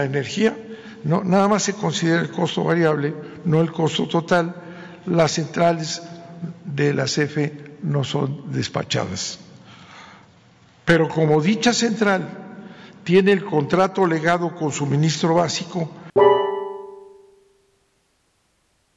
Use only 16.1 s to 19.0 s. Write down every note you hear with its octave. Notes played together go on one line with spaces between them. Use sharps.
G4 G#4 D5 A5 B5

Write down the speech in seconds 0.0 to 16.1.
energía, nada más se considera el costo variable, no el costo total, las centrales de la CFE no son despachadas. Pero como dicha central tiene el contrato legado con suministro básico